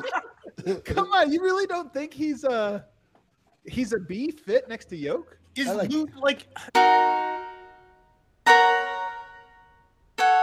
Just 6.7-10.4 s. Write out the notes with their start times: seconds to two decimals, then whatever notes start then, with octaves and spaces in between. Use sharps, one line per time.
6.75 D#4 F#4 A#4
8.46 A#4 C#5 F#5 A#5
10.18 A4 C#5 F#5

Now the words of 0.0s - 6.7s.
Come on, you really don't think he's a he's a B fit next to Yoke? Is I like- Lu like